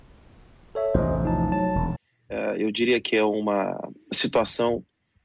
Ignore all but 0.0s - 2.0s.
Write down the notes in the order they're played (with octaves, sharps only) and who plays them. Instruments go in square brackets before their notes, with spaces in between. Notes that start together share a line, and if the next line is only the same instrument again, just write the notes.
[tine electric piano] A4 C#5 E5
[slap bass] A1 E2 C3 [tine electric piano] C5 D#5
[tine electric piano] F3 D#4 A5
[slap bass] F#3 [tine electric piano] A5
[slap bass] E1